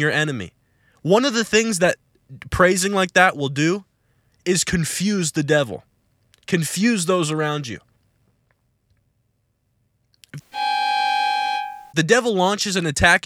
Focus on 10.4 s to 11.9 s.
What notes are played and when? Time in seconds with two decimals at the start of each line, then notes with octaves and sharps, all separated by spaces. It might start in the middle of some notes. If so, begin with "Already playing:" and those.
10.56 G5 G#5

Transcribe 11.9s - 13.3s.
the devil launches an attack